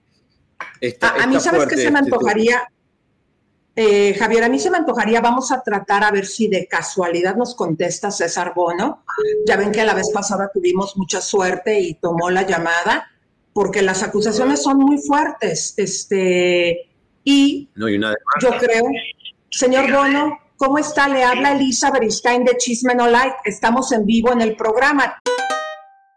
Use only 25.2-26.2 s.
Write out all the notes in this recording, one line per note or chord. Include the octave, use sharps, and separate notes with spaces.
B4
G5
D#5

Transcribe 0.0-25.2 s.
A, a mí, ¿sabes qué se me este antojaría? Eh, Javier, a mí se me antojaría, vamos a tratar a ver si de casualidad nos contesta César Bono. Ya ven que la vez pasada tuvimos mucha suerte y tomó la llamada, porque las acusaciones son muy fuertes. Este, y No, y una yo creo, señor Bono, ¿cómo está? Le habla Elisa Beristain de Chisme No Like. Estamos en vivo en el programa.